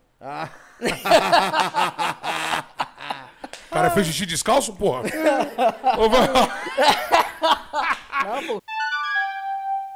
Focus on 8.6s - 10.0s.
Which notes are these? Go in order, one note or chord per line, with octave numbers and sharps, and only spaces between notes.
A5
F#6
D6
G#6
G5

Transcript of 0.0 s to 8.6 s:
Ah, O cara fez xixi descalço, porra? Não, pô.